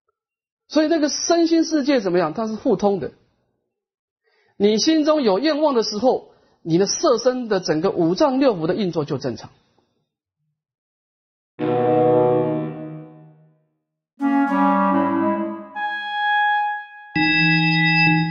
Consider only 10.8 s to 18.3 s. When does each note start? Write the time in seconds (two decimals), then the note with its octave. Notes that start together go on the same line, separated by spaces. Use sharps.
11.60 D#2 B2 D#4
14.20 A#3 C#4
14.47 G3 C#4
14.92 A2 E4
15.20 G#3
15.76 G#5
17.16 E3 D#4 G#5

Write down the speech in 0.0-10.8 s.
所以，那个身心世界怎么样？它是互通的。你心中有愿望的时候。你的色身的整个五脏六腑的运作就正常，